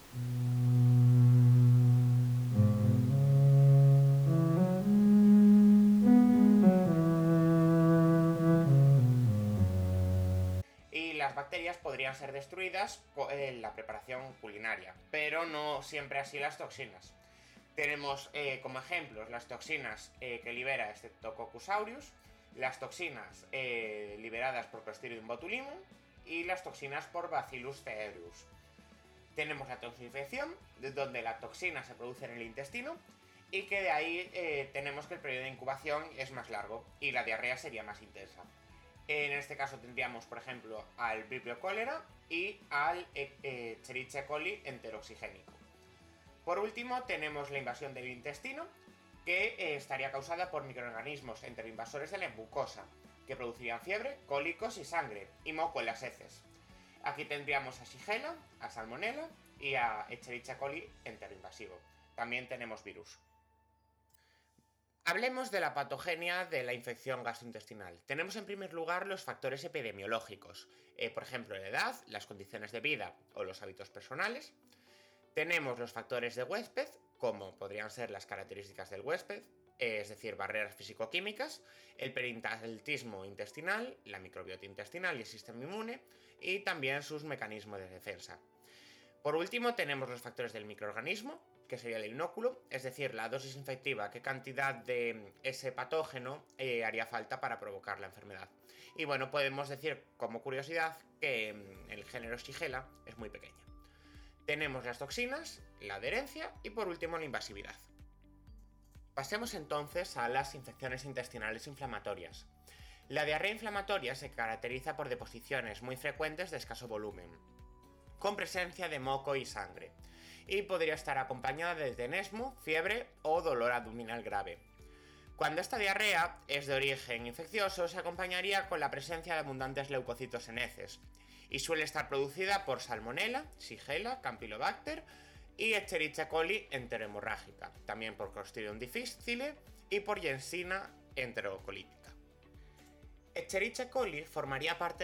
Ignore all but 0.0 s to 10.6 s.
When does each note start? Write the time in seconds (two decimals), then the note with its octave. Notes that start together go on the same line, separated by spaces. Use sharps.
0.16 B2
2.51 G#2
2.80 B2
3.09 C#3
4.27 E3
4.57 F#3
4.86 G#3
6.03 B3
6.33 G#3
6.62 F#3
6.92 E3
8.39 E3
8.68 C#3
8.97 B2
9.27 G#2
9.57 F#2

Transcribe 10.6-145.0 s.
Y las bacterias podrían ser destruidas en la preparación culinaria, pero no siempre así las toxinas. Tenemos eh, como ejemplos las toxinas eh, que libera Streptococcus las toxinas eh, liberadas por Clostridium botulinum y las toxinas por Bacillus cereus. Tenemos la toxinfección, de donde la toxina se produce en el intestino y que de ahí tenemos que el periodo de incubación es más largo y la diarrea sería más intensa. En este caso tendríamos, por ejemplo, al Vibrio cólera y al Escherichia coli enteroxigénico. Por último, tenemos la invasión del intestino, que eh, estaría causada por microorganismos enteroinvasores de la mucosa, que producirían fiebre, cólicos y sangre, y moco en las heces. Aquí tendríamos a Shigella, a Salmonella y a Escherichia coli enteroinvasivo. También tenemos virus. Hablemos de la patogenia de la infección gastrointestinal. Tenemos en primer lugar los factores epidemiológicos, eh, por ejemplo la edad, las condiciones de vida o los hábitos personales. Tenemos los factores de huésped, como podrían ser las características del huésped, es decir, barreras físico-químicas, el perintaltismo intestinal, la microbiota intestinal y el sistema inmune, y también sus mecanismos de defensa. Por último, tenemos los factores del microorganismo, que sería el inóculo, es decir, la dosis infectiva, qué cantidad de ese patógeno eh, haría falta para provocar la enfermedad. Y bueno, podemos decir como curiosidad que mm, el género Shigella es muy pequeño. Tenemos las toxinas, la adherencia y por último la invasividad. Pasemos entonces a las infecciones intestinales inflamatorias. La diarrea inflamatoria se caracteriza por deposiciones muy frecuentes de escaso volumen, con presencia de moco y sangre, y podría estar acompañada de tenesmo, fiebre o dolor abdominal grave. Cuando esta diarrea es de origen infeccioso, se acompañaría con la presencia de abundantes leucocitos en heces, y suele estar producida por Salmonella, Shigella, Campylobacter y Escherichia coli enterohemorrágica, también por Clostridium difficile y por Yensina enterocolítica. Escherichia coli formaría parte